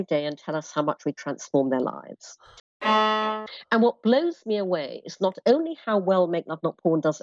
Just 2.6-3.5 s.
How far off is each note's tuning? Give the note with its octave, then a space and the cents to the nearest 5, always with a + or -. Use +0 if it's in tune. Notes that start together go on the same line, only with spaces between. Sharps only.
A3 -35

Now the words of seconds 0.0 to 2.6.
day and tell us how much we transform their lives.